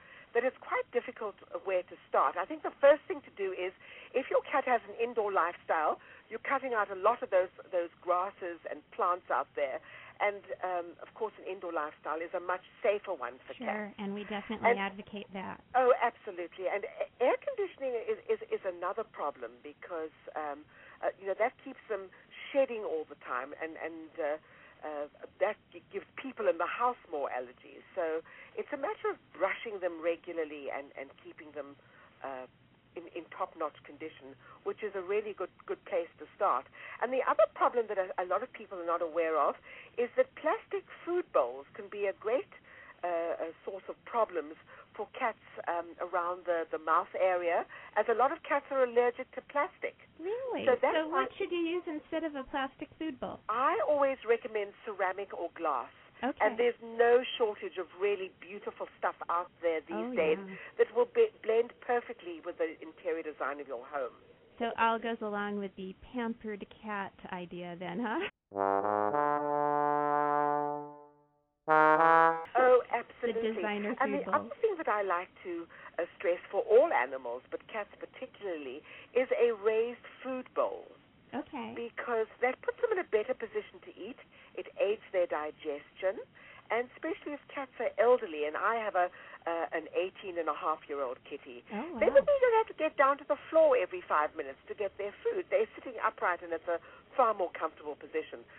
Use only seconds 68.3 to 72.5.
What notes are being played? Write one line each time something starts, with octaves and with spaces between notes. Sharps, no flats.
G2
G#2
D3
D3
D#3
E3